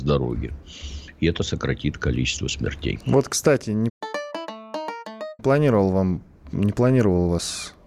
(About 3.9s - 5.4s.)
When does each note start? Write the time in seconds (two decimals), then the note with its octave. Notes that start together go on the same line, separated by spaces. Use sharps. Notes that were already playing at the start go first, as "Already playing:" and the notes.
4.03 A4
4.14 D5
4.34 E4
4.48 A3
4.74 D#4
4.88 A#4
5.06 A3
5.21 D#5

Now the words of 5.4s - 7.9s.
планировал вам, не планировал вас